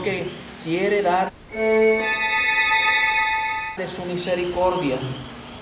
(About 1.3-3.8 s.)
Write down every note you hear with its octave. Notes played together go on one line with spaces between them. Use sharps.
A3 C#7
A5 D#6 B6 C#7